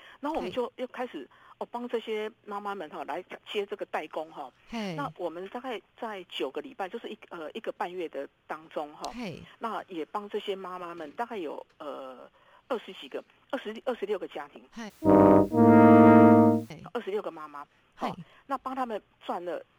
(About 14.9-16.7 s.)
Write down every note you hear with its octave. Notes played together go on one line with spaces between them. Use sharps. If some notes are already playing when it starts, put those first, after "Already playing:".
G#1 G2 D#4
A2 A#3 D#4